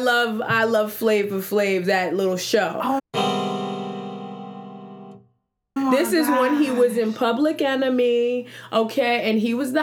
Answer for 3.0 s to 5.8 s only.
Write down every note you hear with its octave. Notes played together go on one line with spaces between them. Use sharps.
C3 D#3 G3 G#3 B3 C4